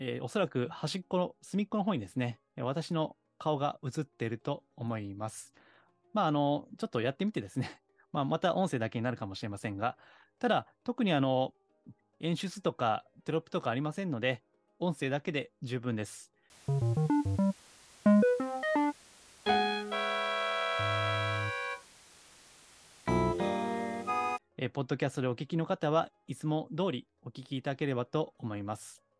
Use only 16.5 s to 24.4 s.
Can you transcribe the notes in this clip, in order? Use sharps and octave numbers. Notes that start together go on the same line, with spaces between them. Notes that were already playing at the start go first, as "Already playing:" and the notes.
C#3
A#2
D#3
D4
G2
G3
G#3
B4
C4
D#5
D4
G#3 F#5 G#5
B4 C#5 E5 G5
G#2
B1 F2 E4 B5
G2 A#2 G3 G#3 A#3
B3 G#4 D#6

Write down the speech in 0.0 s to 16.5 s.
おそらく端っこの、隅っこの方にですね、私の顔が映っていると思います。まあ、あの、ちょっとやってみてですね、 まあ、また音声だけになるかもしれませんが、ただ、特にあの、演出とかテロップとかありませんので、音声だけで十分です。